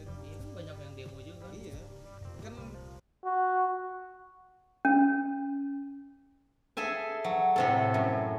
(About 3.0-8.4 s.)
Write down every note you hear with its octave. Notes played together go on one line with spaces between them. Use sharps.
F#4
C#4
G#4 A4 E5 G#5
F#3
A2 C3 A4
F#2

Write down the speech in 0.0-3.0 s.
Iya kan banyak yang demo juga. Iya. Kan